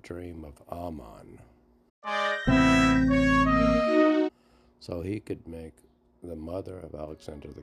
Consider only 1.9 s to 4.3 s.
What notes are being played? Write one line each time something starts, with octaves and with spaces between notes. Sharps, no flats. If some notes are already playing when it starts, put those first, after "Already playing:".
G#3 D5 G6 A#6
A1 C3 B3 C4 E4 E5
C#5
A#3 D#5 E6
D#4 F#4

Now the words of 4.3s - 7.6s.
So he could make the mother of Alexander the